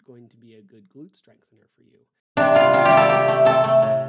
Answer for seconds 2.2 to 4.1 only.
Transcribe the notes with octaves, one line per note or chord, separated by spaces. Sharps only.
C3 D4
G3 F4
C3 F4
G4
G3
A4
C3 G4
A3
C3 A4
A3
A2